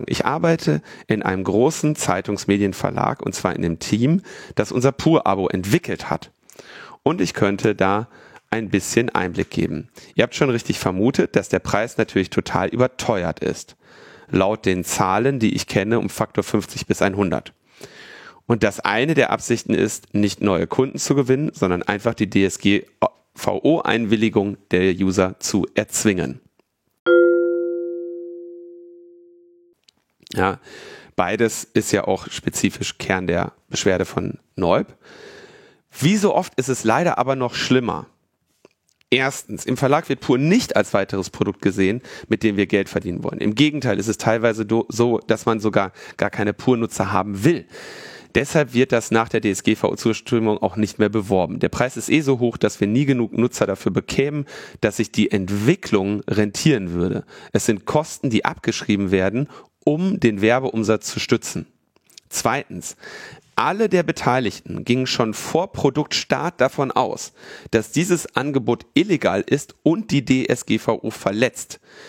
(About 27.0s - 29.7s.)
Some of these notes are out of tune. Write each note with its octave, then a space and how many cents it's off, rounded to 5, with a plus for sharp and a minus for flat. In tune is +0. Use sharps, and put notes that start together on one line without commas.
F4 -5 B4 +40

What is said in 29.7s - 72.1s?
Ja, beides ist ja auch spezifisch Kern der Beschwerde von Neub. Wie so oft ist es leider aber noch schlimmer. Erstens, im Verlag wird Pur nicht als weiteres Produkt gesehen, mit dem wir Geld verdienen wollen. Im Gegenteil, ist es teilweise so, dass man sogar gar keine Pur-Nutzer haben will. Deshalb wird das nach der DSGVO-Zustimmung auch nicht mehr beworben. Der Preis ist eh so hoch, dass wir nie genug Nutzer dafür bekämen, dass sich die Entwicklung rentieren würde. Es sind Kosten, die abgeschrieben werden, um den Werbeumsatz zu stützen. Zweitens, alle der Beteiligten gingen schon vor Produktstart davon aus, dass dieses Angebot illegal ist und die DSGVO verletzt.